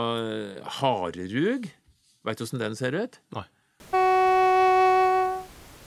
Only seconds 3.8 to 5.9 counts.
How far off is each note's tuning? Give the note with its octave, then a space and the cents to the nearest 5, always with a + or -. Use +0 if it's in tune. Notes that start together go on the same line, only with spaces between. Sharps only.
F#4 +15